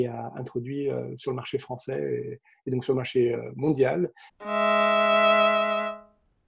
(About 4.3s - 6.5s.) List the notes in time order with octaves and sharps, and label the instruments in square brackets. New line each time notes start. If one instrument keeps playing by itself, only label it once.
[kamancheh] G#3 E5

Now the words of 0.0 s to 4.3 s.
introduit sur le marché français et, donc sur le marché mondial